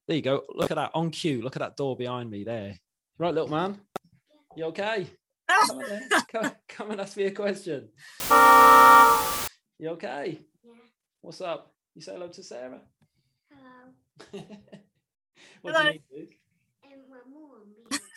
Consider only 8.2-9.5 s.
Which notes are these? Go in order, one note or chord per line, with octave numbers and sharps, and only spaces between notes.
C4 D4 A#4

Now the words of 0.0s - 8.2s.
There you go. Look at that on cue. Look at that door behind me there. Right, little man. You okay? come, come, come, and ask me a question.